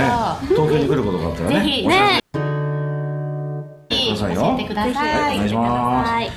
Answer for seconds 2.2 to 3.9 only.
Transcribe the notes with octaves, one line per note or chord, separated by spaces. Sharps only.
D3 D#4 F#4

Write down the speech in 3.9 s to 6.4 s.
知らせくださいよ。教えてください。はい。お願いします。はい。